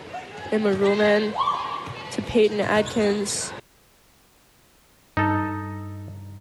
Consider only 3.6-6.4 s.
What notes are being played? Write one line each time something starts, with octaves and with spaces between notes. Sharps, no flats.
G2 D#4 A4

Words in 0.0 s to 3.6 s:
Emma Ruhlman to Peyton Adkins.